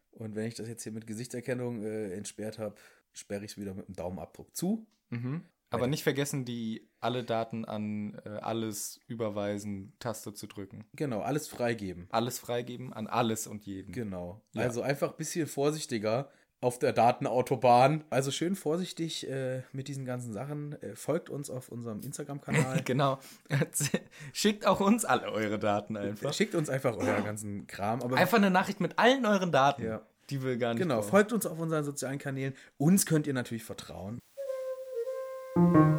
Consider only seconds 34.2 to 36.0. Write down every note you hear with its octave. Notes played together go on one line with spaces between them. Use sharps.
C#5
C5
C5
A#4
C5
F3
D#3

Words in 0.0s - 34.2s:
Und wenn ich das jetzt hier mit Gesichtserkennung äh, entsperrt habe, sperre ich es wieder mit dem Daumenabdruck zu. Aber nicht vergessen, die alle Daten an äh, alles überweisen Taste zu drücken. Genau, alles freigeben. Alles freigeben an alles und jeden. Genau. Also einfach ein bisschen vorsichtiger auf der Datenautobahn. Also schön vorsichtig äh, mit diesen ganzen Sachen. Äh, folgt uns auf unserem Instagram-Kanal. Genau. Schickt auch uns alle eure Daten einfach. Schickt uns einfach euren ganzen Kram. Aber Einfach eine Nachricht mit allen euren Daten, Ja. die wir gar nicht genau, brauchen. folgt uns auf unseren sozialen Kanälen. Uns könnt ihr natürlich vertrauen.